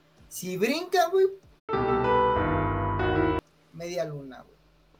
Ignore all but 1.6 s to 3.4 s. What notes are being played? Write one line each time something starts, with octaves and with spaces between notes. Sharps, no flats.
A4
C2 B2 G4
A4
B4
G1 G2 D#3
D#2 D#3 F#4
E4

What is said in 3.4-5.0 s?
media luna, güey.